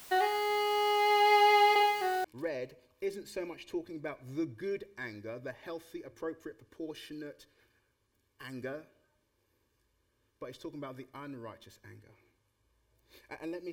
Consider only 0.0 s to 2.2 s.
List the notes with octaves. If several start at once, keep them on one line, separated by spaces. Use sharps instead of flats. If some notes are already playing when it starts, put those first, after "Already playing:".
F#4
G#4
G#4
F#4